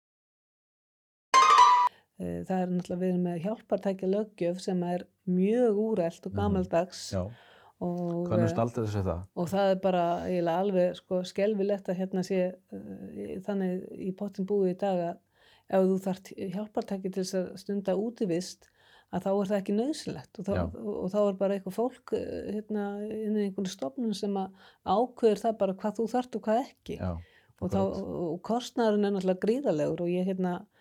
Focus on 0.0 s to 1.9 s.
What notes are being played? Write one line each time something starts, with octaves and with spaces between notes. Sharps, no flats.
C6
D#6
D6
B5